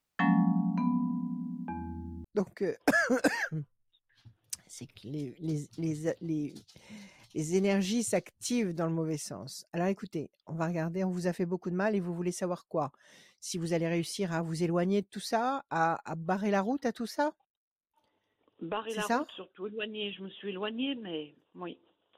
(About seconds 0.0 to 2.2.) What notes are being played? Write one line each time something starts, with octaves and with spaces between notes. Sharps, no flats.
F3 F#3 G#3 A#3 C#4
B3
E2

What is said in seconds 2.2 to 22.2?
Donc, euh, c'est que les, les, les, les, les énergies s'activent dans le mauvais sens. Alors, écoutez, on va regarder. On vous a fait beaucoup de mal et vous voulez savoir quoi? Si vous allez réussir à vous éloigner de tout ça, à, à barrer la route à tout ça? Barrer la ça? route, surtout éloigné. Je me suis éloignée, mais oui.